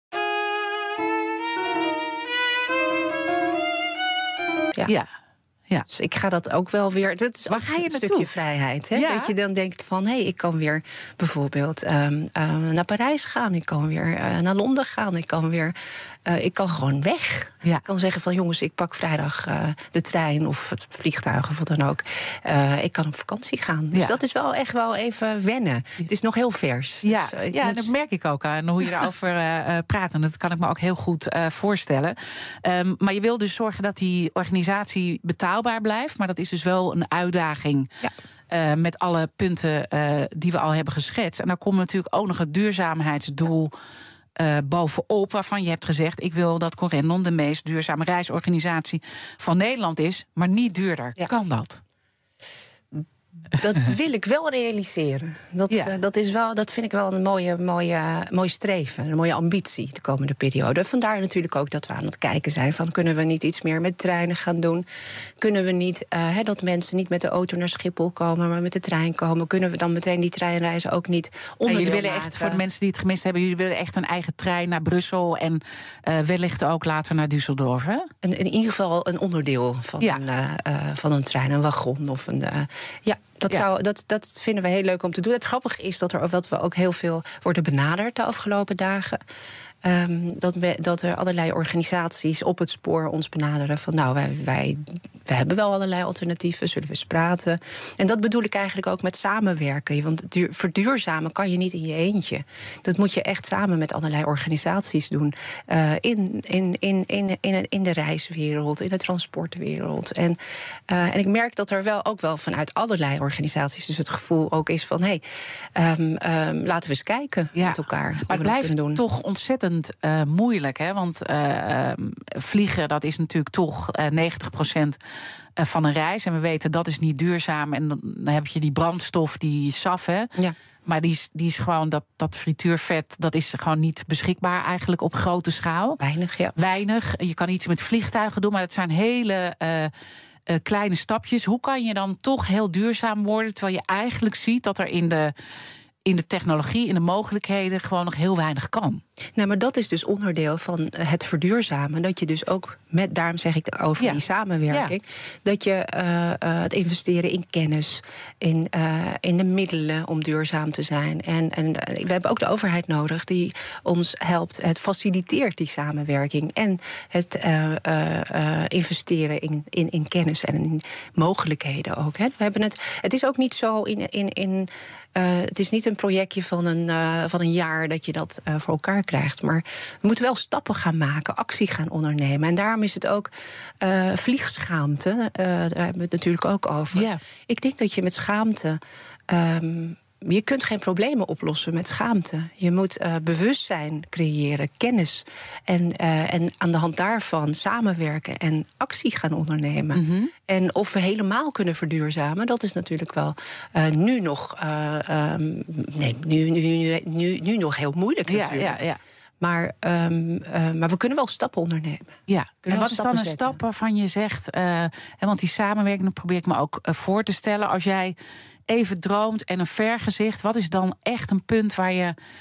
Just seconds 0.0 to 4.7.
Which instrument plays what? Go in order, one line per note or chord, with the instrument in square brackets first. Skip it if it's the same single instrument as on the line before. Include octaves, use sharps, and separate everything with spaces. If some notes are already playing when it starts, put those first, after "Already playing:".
[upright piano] F4 [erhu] G#4
[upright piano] E4 [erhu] A4
[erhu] A#4
[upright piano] F#4
F4
E4
D#4
[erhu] B4
[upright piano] E4 [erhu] C5
[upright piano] D#4
E4
D#4
[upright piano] E4 [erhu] C#5
[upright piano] F4
E4
[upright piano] D#4 [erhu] F5
[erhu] F#5
[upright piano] F4 [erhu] G5
[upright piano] E4
D#4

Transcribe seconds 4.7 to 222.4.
Ja. ja. Ja. Dus ik ga dat ook wel weer. Dat is Waar ga je een stukje vrijheid. Hè? Dat je dan denkt van hé, hey, ik kan weer bijvoorbeeld um, uh, naar Parijs gaan. Ik kan weer uh, naar Londen gaan. Ik kan weer. Uh, ik kan gewoon weg. Ja. Ik kan zeggen van jongens, ik pak vrijdag de trein of het vliegtuig of wat dan ook. ik kan op vakantie gaan. Dus ja. dat is wel echt wel even wennen. Het is nog heel vers. Ja, dus, ja moet... dat merk ik ook aan hoe je daarover praat. En dat kan ik me ook heel goed voorstellen. Um, maar je wil dus zorgen dat die organisatie betaalbaar blijft. Maar dat is dus wel een uitdaging. Ja. Uh, met alle punten uh, die we al hebben geschetst. En dan komt natuurlijk ook nog het duurzaamheidsdoel uh, bovenop. Waarvan je hebt gezegd: ik wil dat Corendon de meest duurzame reisorganisatie van Nederland is. Maar niet duurder. Ja. Kan dat? Dat wil ik wel realiseren. Dat, ja. uh, dat, is wel, dat vind ik wel een mooie, mooie, mooie streven, een mooie ambitie de komende periode. Vandaar natuurlijk ook dat we aan het kijken zijn van kunnen we niet iets meer met treinen gaan doen? Kunnen we niet uh, dat mensen niet met de auto naar Schiphol komen, maar met de trein komen? Kunnen we dan meteen die treinreizen ook niet onder? jullie willen echt voor de mensen die het gemist hebben, jullie willen echt een eigen trein naar Brussel en uh, wellicht ook later naar Düsseldorf. Hè? In, in ieder geval een onderdeel van, ja. een, van een trein, een wagon of een ja. Dat, zou, dat, dat vinden we heel leuk om te doen. Het grappige is dat er wat we ook heel veel worden benaderd de afgelopen dagen. Um, dat, we, dat er allerlei organisaties op het spoor ons benaderen van nou, wij, wij, wij hebben wel allerlei alternatieven, zullen we eens praten. En dat bedoel ik eigenlijk ook met samenwerken. Want duur, verduurzamen kan je niet in je eentje. Dat moet je echt samen met allerlei organisaties doen. Uh, in, in, in, in, in, in de reiswereld, in de transportwereld. En, uh, en ik merk dat er wel ook wel vanuit allerlei organisaties dus het gevoel ook is van hé, hey, um, um, laten we eens kijken ja, met elkaar. Maar het blijft doen. toch ontzettend uh, moeilijk. Hè? Want uh, vliegen, dat is natuurlijk toch uh, 90% van een reis. En we weten dat is niet duurzaam. En dan heb je die brandstof, die SAF. Hè? Ja. Maar die is, die is gewoon, dat, dat frituurvet, dat is gewoon niet beschikbaar eigenlijk op grote schaal. Weinig, ja. Weinig. Je kan iets met vliegtuigen doen, maar het zijn hele. Uh, kleine stapjes. Hoe kan je dan toch heel duurzaam worden? Terwijl je eigenlijk ziet dat er in de in de technologie, in de mogelijkheden, gewoon nog heel weinig kan. Nou, maar dat is dus onderdeel van het verduurzamen. Dat je dus ook met, daarom zeg ik over die samenwerking, dat je uh, uh, het investeren in kennis, in, uh, in de middelen om duurzaam te zijn. En, en we hebben ook de overheid nodig die ons helpt. Het faciliteert die samenwerking en het investeren in, in, in kennis en in mogelijkheden ook. Hè. We hebben het, het is ook niet zo in. in, in het is niet een projectje van een, van een jaar dat je dat voor elkaar krijgt. Maar we moeten wel stappen gaan maken, actie gaan ondernemen. En daarom is het ook vliegschaamte. Daar hebben we het natuurlijk ook over. Ik denk dat je met schaamte. Um, je kunt geen problemen oplossen met schaamte. Je moet uh, bewustzijn creëren, kennis. En, uh, en aan de hand daarvan samenwerken en actie gaan ondernemen. Mm -hmm. En of we helemaal kunnen verduurzamen, dat is natuurlijk wel uh, nu nog. Um, nee, nu, nu, nu, nu, nu nog heel moeilijk. Ja, natuurlijk. ja, ja. Maar, um, uh, maar we kunnen wel stappen ondernemen. Ja, en wat is dan een stap waarvan je zegt... Uh, want die samenwerking probeer ik me ook uh, voor te stellen. Als jij even droomt en een vergezicht... wat is dan echt een punt waar je